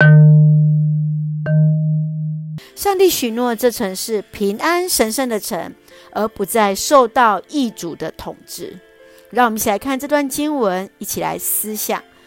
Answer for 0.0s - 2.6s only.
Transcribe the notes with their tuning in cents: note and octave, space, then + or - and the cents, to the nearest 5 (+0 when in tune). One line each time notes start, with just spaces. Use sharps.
D#3 -40
D#3 -5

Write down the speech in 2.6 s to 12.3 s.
上帝许诺这城是平安神圣的城，而不再受到异族的统治。让我们一起来看这段经文，一起来思想。